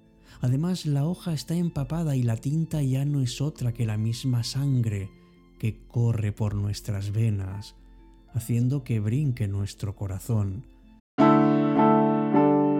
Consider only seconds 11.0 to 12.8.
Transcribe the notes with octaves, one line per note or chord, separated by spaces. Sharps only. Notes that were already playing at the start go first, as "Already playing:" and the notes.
D3 A3 E4 A4
D3 A3 E4 A4
D3 G3 D4 A4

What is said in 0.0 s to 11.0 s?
Además, la hoja está empapada y la tinta ya no es otra que la misma sangre que corre por nuestras venas, haciendo que brinque nuestro corazón.